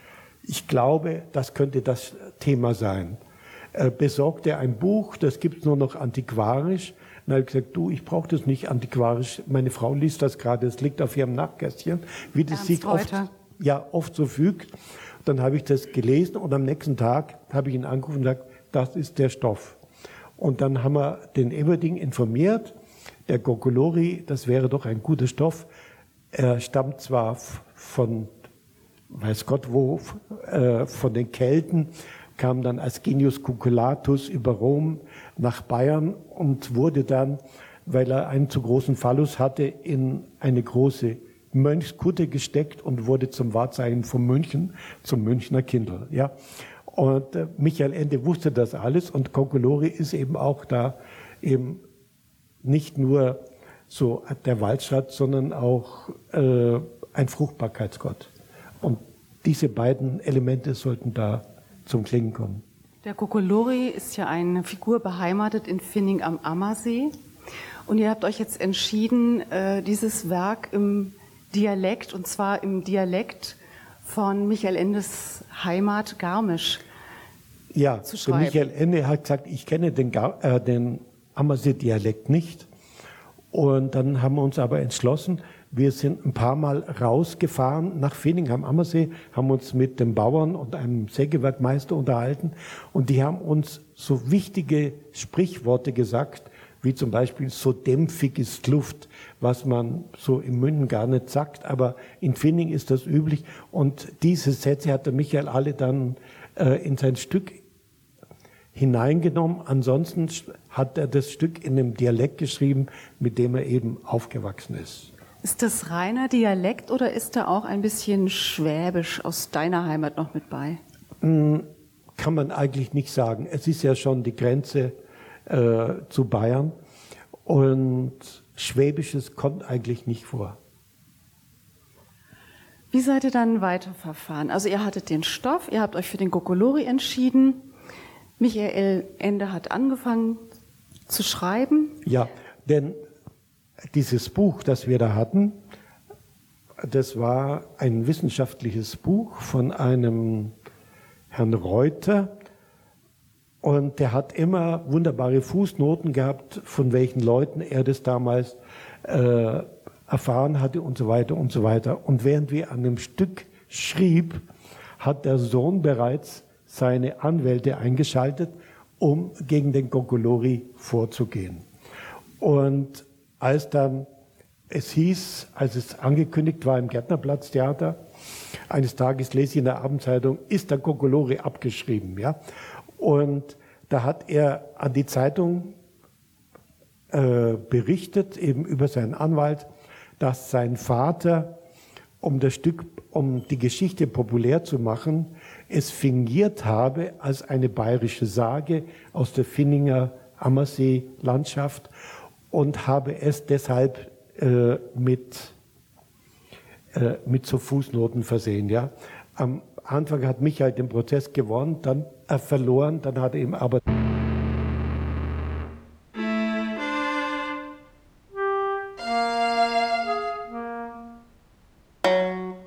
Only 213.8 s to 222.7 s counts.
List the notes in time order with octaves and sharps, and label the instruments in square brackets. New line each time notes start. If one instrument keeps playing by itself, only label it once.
[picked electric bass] D#2 B2 A3
[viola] A3 E4
D4 C5
[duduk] G4
[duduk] A#3 [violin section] F5
[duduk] G#4
A#3
[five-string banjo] F#3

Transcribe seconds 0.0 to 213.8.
Ich glaube, das könnte das Thema sein. Äh, besorgt er ein Buch, das gibt's nur noch antiquarisch. Dann habe ich gesagt, du, ich brauche das nicht antiquarisch. Meine Frau liest das gerade, es liegt auf ihrem Nachtkästchen, wie das sich oft, ja, oft so fügt. Dann habe ich das gelesen und am nächsten Tag habe ich ihn angerufen und gesagt, das ist der Stoff. Und dann haben wir den Everding informiert, der Gogolori, das wäre doch ein guter Stoff. Er stammt zwar von, weiß Gott wo, äh, von den Kelten, kam dann als Genius Cuculatus über Rom nach Bayern und wurde dann, weil er einen zu großen Phallus hatte, in eine große Mönchskutte gesteckt und wurde zum Wahrzeichen von München, zum Münchner Kindl. Ja. Und äh, Michael Ende wusste das alles und Kokolori ist eben auch da eben nicht nur so der Waldstadt, sondern auch äh, ein Fruchtbarkeitsgott. Und diese beiden Elemente sollten da zum Klingen kommen. Der Kokolori ist ja eine Figur beheimatet in Finning am Ammersee. Und ihr habt euch jetzt entschieden, äh, dieses Werk im Dialekt, und zwar im Dialekt von Michael Endes Heimat Garmisch ja, zu schreiben? Michael Ende hat gesagt, ich kenne den, äh, den Ammersee-Dialekt nicht. Und dann haben wir uns aber entschlossen, wir sind ein paar Mal rausgefahren nach Finning am Ammersee, haben uns mit dem Bauern und einem Sägewerkmeister unterhalten und die haben uns so wichtige Sprichworte gesagt, wie zum Beispiel so dämpfig ist Luft, was man so in München gar nicht sagt, aber in Finning ist das üblich und diese Sätze hat der Michael alle dann äh, in sein Stück hineingenommen. Ansonsten hat er das Stück in einem Dialekt geschrieben, mit dem er eben aufgewachsen ist. Ist das reiner Dialekt oder ist da auch ein bisschen Schwäbisch aus deiner Heimat noch mit bei? Kann man eigentlich nicht sagen. Es ist ja schon die Grenze äh, zu Bayern und Schwäbisches kommt eigentlich nicht vor. Wie seid ihr dann weiterverfahren? Also ihr hattet den Stoff, ihr habt euch für den Gokolori entschieden. Michael Ende hat angefangen zu schreiben. Ja, denn dieses Buch, das wir da hatten, das war ein wissenschaftliches Buch von einem Herrn Reuter. Und der hat immer wunderbare Fußnoten gehabt, von welchen Leuten er das damals äh, erfahren hatte und so weiter und so weiter. Und während wir an dem Stück schrieb, hat der Sohn bereits seine Anwälte eingeschaltet, um gegen den Gogolori vorzugehen. Und als dann es hieß, als es angekündigt war im Gärtnerplatztheater, eines Tages lese ich in der Abendzeitung, ist der Gogolori abgeschrieben, ja. Und da hat er an die Zeitung äh, berichtet, eben über seinen Anwalt, dass sein Vater, um das Stück, um die Geschichte populär zu machen, es fingiert habe als eine bayerische Sage aus der Finninger Ammersee-Landschaft und habe es deshalb äh, mit, äh, mit so Fußnoten versehen. Ja. Am Anfang hat Michael den Prozess gewonnen, dann äh, verloren, dann hat er ihm aber